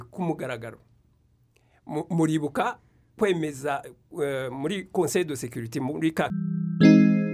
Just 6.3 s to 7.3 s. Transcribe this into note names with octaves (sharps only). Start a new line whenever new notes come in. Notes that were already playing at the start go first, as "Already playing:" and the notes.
Already playing: E3 G3
E3 G#3 C4 D#4